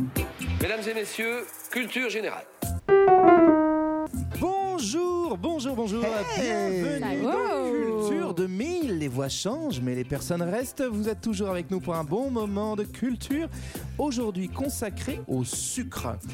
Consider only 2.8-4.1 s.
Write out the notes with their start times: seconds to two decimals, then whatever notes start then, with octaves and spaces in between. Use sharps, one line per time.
2.89 G4
3.08 F#4
3.18 F#4
3.23 E4
3.27 F4
3.37 E4
3.47 D#4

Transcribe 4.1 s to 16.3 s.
Bonjour, bonjour, bonjour, bienvenue dans Culture de 1000. Les voix changent, mais les personnes restent. Vous êtes toujours avec nous pour un bon moment de culture. Aujourd'hui consacré au sucre.